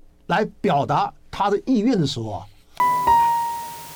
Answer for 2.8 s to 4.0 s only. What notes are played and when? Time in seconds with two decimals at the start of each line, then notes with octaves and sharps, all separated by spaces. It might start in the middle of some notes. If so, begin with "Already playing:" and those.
Already playing: B5
3.07 A#5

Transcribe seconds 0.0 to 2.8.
来表达他的意愿的时候啊。